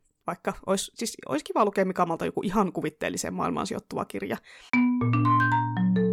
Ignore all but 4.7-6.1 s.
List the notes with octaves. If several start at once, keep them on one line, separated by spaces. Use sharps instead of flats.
B3
A#2
D4
C6
G6
A#5
F#3
A4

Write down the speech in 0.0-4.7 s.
vaikka olisi, siis olisi kiva lukea Mikamalta joku ihan kuvitteelliseen maailmaan sijoittuva kirja,